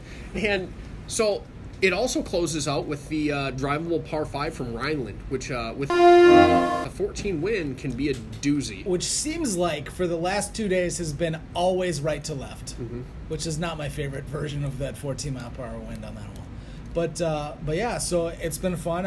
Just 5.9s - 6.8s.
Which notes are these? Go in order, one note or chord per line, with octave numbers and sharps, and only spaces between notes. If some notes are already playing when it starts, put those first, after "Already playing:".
Already playing: F4
F2 D#3